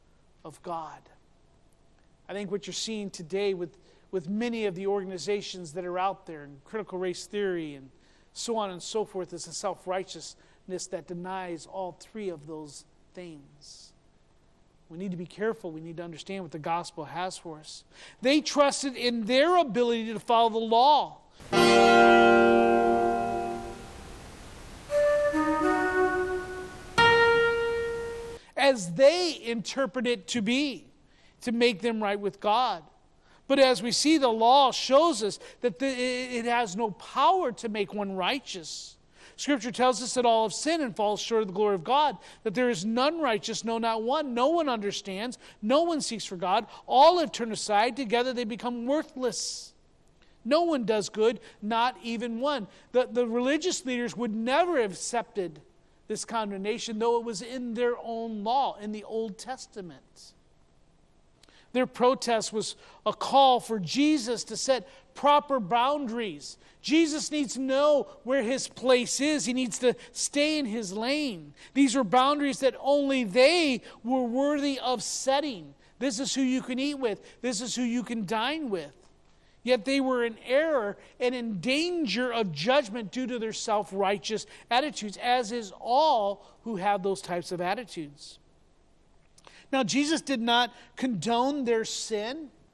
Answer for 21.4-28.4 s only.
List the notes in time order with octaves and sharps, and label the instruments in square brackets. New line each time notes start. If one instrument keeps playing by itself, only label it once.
[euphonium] A#2 [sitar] G3 F4
[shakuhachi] D5
D#4
F#4
[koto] A#4